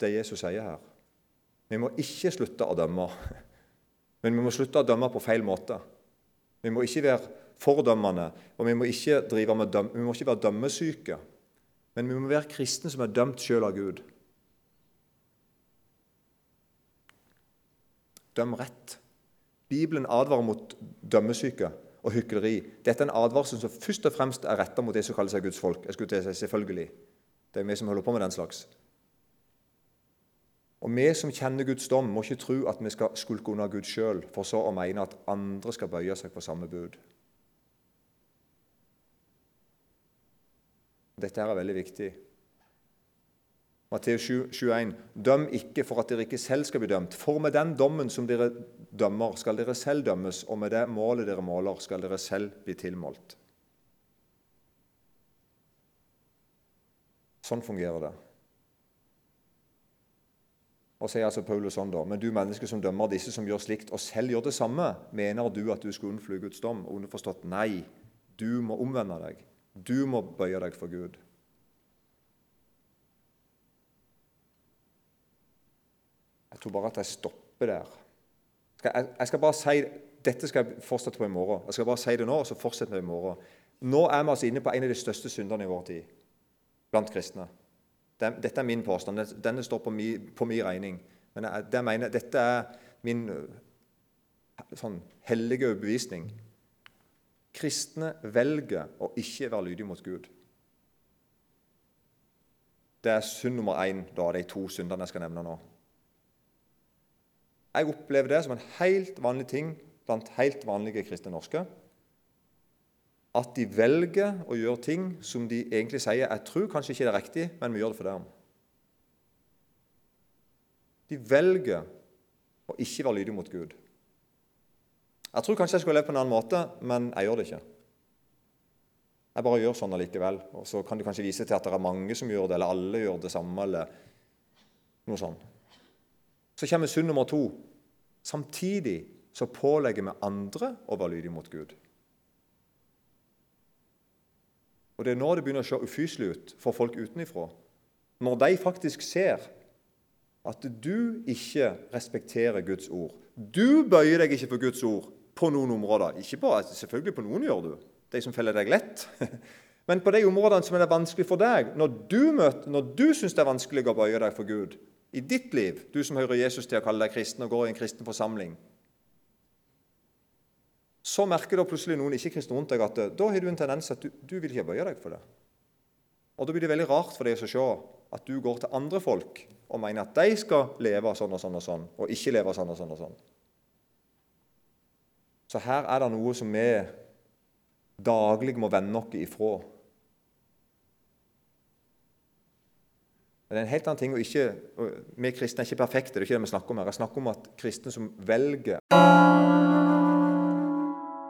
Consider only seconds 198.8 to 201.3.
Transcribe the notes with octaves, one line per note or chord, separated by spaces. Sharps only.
F3 C#4 D4 E4